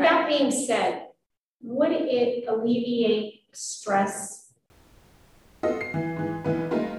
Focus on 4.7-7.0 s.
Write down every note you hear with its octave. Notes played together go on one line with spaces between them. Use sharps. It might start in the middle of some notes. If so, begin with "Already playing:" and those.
B3 F4 F#4 A4 D#5
C7
E3
G#2 E3
B1 E3 B3 B4
G3 A3 A#3 D#4 F4 B4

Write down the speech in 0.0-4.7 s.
that being said, would it alleviate stress,